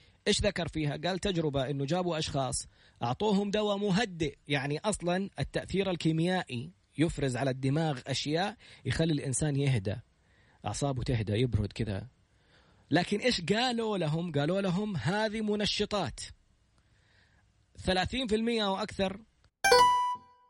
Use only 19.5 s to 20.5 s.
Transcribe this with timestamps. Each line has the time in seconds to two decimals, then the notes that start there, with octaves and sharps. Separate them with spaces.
19.65 G5
19.72 B4
19.79 B5